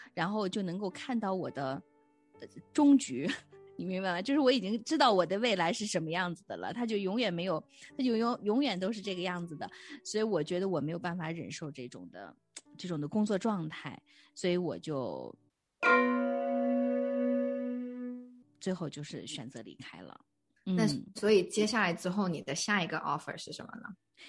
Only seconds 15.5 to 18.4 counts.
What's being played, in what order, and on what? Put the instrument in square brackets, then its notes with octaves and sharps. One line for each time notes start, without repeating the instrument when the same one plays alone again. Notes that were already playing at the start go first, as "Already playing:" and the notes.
[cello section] B3 [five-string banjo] F4 B4 F5 [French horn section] C#5 [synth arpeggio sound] C6 A#6 D7